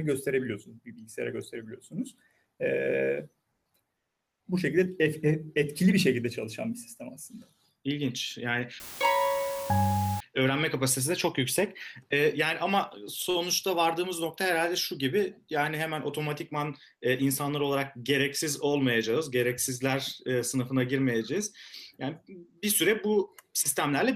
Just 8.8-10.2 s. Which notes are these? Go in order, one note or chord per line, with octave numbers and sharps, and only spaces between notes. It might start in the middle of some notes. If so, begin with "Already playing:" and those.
C#5 A#5 B5
G2 G#5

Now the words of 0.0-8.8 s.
gösterebiliyorsunuz. Bir bilgisayara gösterebiliyorsunuz. Ee, bu şekilde etkili bir şekilde çalışan bir sistem aslında. İlginç. Yani